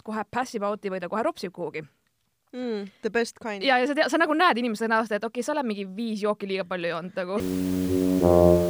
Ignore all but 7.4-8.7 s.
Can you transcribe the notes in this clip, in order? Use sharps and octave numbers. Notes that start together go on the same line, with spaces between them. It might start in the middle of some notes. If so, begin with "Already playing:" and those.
Already playing: F#2
F#2
F2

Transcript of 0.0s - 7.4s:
kohe passive out'i või ta kohe ropsib kuhugi. Mm, the best kind. ja, ja sa tead, sa nagu näed inimese näost, et okei okay,, sa oled mingi viis jooki liiga palju joonud nagu.